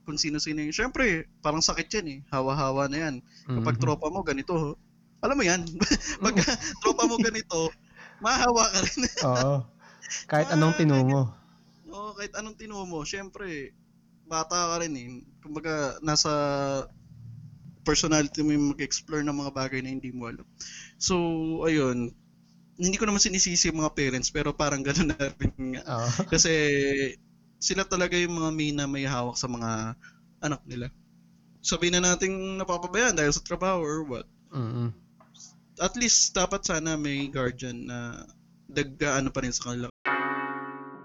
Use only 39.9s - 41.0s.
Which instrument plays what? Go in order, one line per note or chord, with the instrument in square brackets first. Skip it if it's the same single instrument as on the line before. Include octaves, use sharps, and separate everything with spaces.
[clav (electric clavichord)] C#3 C4 D4 F#4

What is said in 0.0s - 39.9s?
kung sino-sino yung... Siyempre, parang sakit yan eh. Hawa-hawa na yan. Kapag Mhm. tropa mo, ganito. Alam mo yan. Pag tropa mo ganito, mahawa ka rin. Oo. Kahit anong tinungo. Oo, kahit anong tinuo mo, syempre, bata ka rin eh. Kumbaga, nasa personality mo yung mag-explore ng mga bagay na hindi mo alam. So, ayun. Hindi ko naman sinisisi yung mga parents, pero parang gano'n na rin nga. Oo. Kasi, sila talaga yung mga main na may hawak sa mga anak nila. Sabihin na natin napapabayaan dahil sa trabaho or what. Mm. At least, dapat sana may guardian na dagdaano pa rin sa kanila.